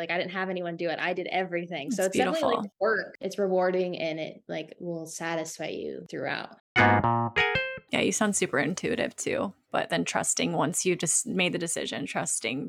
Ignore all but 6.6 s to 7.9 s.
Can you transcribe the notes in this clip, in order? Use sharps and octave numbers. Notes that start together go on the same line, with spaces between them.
G#2 A#3 B3 F4 F#4 F#5
A#2
G#4 A#4 F#5 G#5
C5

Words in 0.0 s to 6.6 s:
Like I didn't have anyone do it. I did everything. So it's, it's definitely like work. It's rewarding and it like will satisfy you throughout.